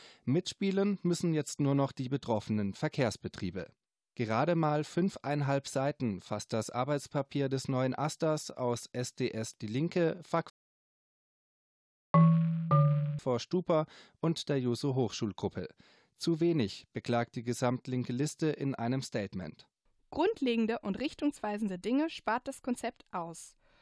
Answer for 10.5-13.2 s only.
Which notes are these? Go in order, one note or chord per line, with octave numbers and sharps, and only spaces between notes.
E3
D3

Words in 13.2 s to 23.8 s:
vor Stupa und der Juso Hochschulgruppe. Zu wenig, beklagt die gesamtlinke Liste in einem Statement. Grundlegende und richtungsweisende Dinge spart das Konzept aus.